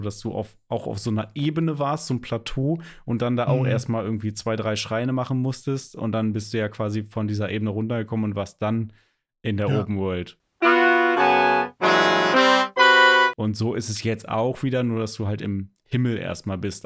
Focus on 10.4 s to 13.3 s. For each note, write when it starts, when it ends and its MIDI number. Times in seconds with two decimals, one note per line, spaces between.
10.63 11.13 59
10.63 11.13 65
10.63 11.13 66
11.16 11.61 42
11.16 11.61 49
11.16 11.61 59
11.16 11.61 66
11.16 11.61 80
11.16 11.61 81
11.81 12.31 43
11.81 12.31 46
11.81 12.31 52
11.81 12.31 54
11.81 12.31 56
12.34 12.61 55
12.34 12.61 60
12.76 13.26 48
12.76 13.26 66
12.76 13.26 71
12.76 13.26 72
12.76 13.26 83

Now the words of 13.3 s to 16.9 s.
Und so ist es jetzt auch wieder, nur dass du halt im Himmel erstmal bist,